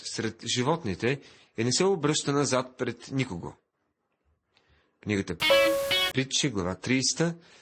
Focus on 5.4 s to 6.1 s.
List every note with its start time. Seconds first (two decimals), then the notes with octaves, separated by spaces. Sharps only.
5.43 D#4
5.50 E4 C#5
5.92 F#4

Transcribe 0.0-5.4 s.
сред животните, и не се обръща назад пред никого. Книгата